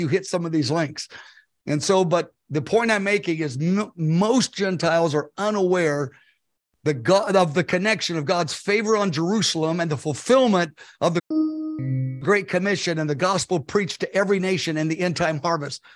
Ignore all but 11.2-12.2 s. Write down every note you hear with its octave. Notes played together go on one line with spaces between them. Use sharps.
D#4
C3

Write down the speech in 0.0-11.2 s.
you hit some of these links. And so, but the point I'm making is m- most Gentiles are unaware the God of the connection of God's favor on Jerusalem and the fulfillment of the